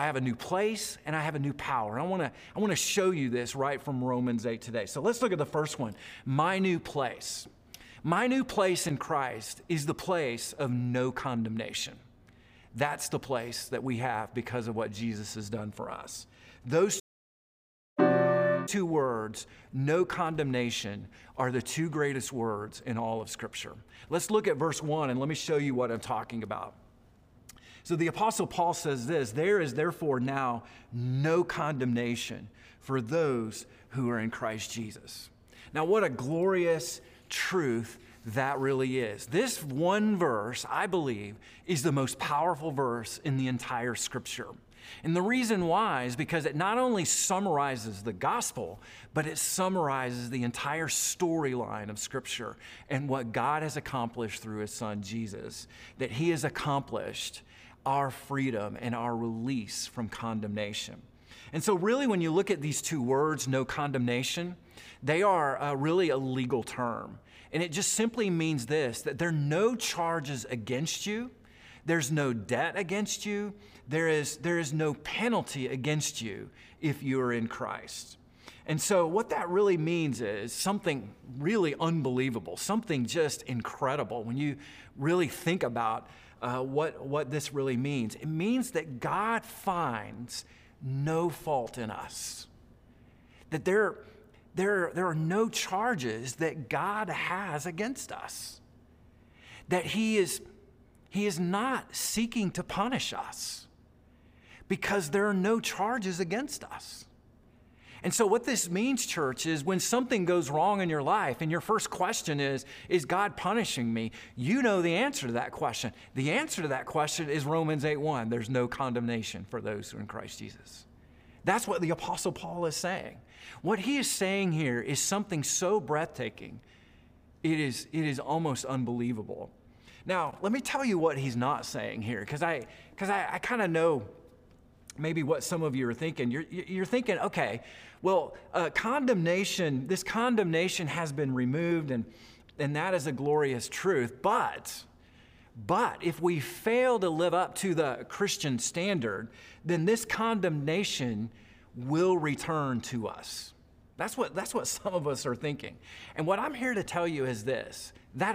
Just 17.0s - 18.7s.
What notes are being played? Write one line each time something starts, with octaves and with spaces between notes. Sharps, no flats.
C3 F3 F#4 D5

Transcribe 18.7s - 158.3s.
two words, no condemnation, are the two greatest words in all of Scripture. Let's look at verse 1 and let me show you what I'm talking about. So the Apostle Paul says this There is therefore now no condemnation for those who are in Christ Jesus. Now, what a glorious truth that really is. This one verse, I believe, is the most powerful verse in the entire scripture. And the reason why is because it not only summarizes the gospel, but it summarizes the entire storyline of Scripture and what God has accomplished through His Son Jesus. That He has accomplished our freedom and our release from condemnation. And so, really, when you look at these two words, no condemnation, they are uh, really a legal term. And it just simply means this that there are no charges against you, there's no debt against you, there is, there is no penalty against you if you are in Christ. And so, what that really means is something really unbelievable, something just incredible when you really think about uh, what, what this really means. It means that God finds no fault in us, that there, there, there are no charges that God has against us, that He is, he is not seeking to punish us because there are no charges against us. And so, what this means, church, is when something goes wrong in your life and your first question is, Is God punishing me? You know the answer to that question. The answer to that question is Romans 8 1. There's no condemnation for those who are in Christ Jesus. That's what the Apostle Paul is saying. What he is saying here is something so breathtaking, it is, it is almost unbelievable. Now, let me tell you what he's not saying here, because I, cause I, I kind of know maybe what some of you are thinking. You're, you're thinking, okay, well, uh, condemnation, this condemnation has been removed, and, and that is a glorious truth. But, but if we fail to live up to the Christian standard, then this condemnation will return to us. That's what, that's what some of us are thinking. And what I'm here to tell you is this that